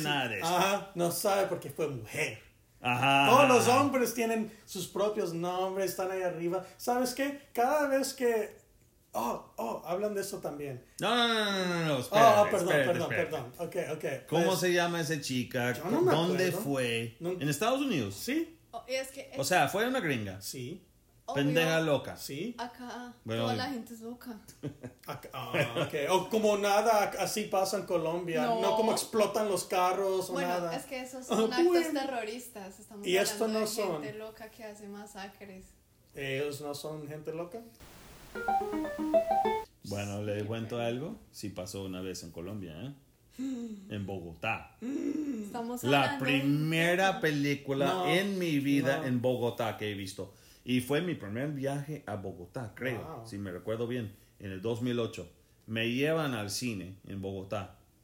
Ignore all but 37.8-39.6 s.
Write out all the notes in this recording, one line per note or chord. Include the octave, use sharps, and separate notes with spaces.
A#4
G5
G#4
D#4
D5
D#4
E5
G5
A4